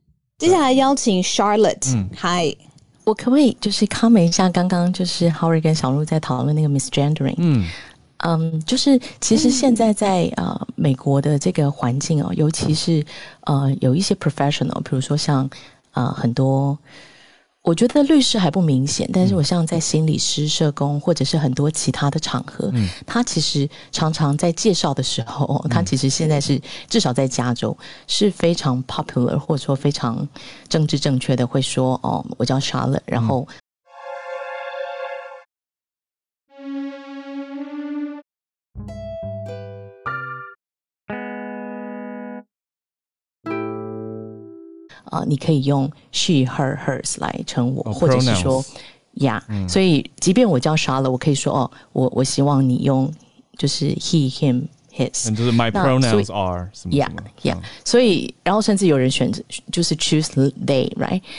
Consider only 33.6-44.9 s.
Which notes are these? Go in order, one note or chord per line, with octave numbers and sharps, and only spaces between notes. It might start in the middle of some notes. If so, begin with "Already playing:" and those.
C5 C#5 F5 G#5 A5
C#4
D4
B1 G2 G#3
E5
G#2 G3
G4 B4
C3 D6 F6 A6
G#3 B3
A2 E4 G4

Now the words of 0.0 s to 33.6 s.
接下来邀请 Charlotte，Hi，我可不可以就是 comment 一下刚刚就是 Howard 跟小鹿在讨论那个 misgendering，嗯。嗯，就是其实现在在呃美国的这个环境哦，尤其是 呃有一些 professional，比如说像 呃很多，我觉得律师还不明显，但是我像在心理师、社工或者是很多其他的场合，他其实常常在介绍的时候，他其实现在是 至少在加州是非常 popular，或者说非常 政治正确的，会说哦，我叫 Charlotte，然后